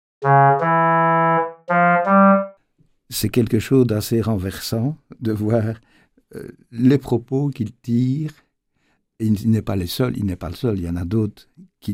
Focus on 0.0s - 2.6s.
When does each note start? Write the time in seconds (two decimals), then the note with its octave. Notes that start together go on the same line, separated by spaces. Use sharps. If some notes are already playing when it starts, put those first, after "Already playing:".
0.23 C#3
0.60 E3
1.69 F3
2.06 G3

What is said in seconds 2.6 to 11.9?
c'est quelque chose d'assez renversant de voir euh, les propos qu'il tire. Il n'est pas le seul, il n'est pas le seul. Il y en a d'autres qui